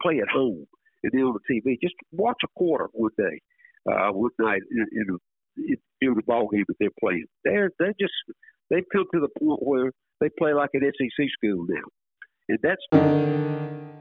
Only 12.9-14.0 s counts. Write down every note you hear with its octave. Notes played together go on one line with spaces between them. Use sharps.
D3 D#3